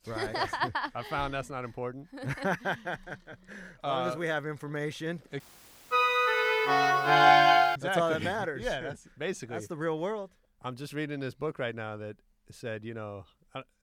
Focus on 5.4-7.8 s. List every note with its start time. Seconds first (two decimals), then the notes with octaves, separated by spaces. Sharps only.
5.92 B4 D#6
6.27 A4
6.67 C#3 F#4
7.06 D3 F4 F#5 G#5 G6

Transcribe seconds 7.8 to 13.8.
that's all that matters. yeah, that's basically. That's the real world. I'm just reading this book right now that said, you know, I,